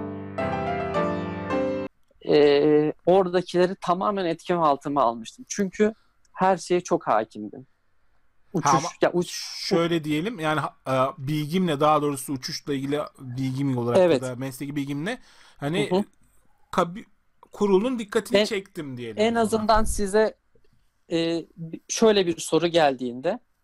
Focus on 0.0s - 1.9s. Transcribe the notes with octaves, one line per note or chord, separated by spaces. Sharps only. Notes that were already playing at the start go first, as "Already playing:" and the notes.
Already playing: G2 D3 A3
E2 C3 G3 C4 E5
G5
F5
E5
G2 F3 A3 D4 D5
D3 G3 C4 C5